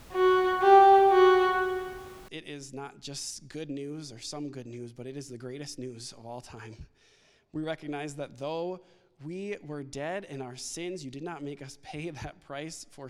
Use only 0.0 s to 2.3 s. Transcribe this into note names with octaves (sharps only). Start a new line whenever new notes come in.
F#4
G4
F#4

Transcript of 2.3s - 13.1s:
It is not just good news or some good news, but it is the greatest news of all time. We recognize that though we were dead in our sins, you did not make us pay that price for